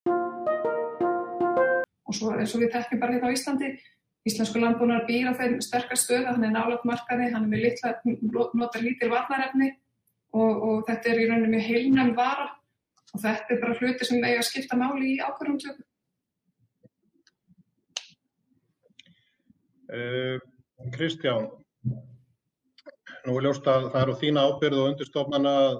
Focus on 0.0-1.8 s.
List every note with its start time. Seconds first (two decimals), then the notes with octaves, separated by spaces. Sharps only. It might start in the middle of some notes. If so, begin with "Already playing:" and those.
0.06 F4
0.47 D#5
0.65 A#4
1.01 F4
1.40 F4
1.57 C5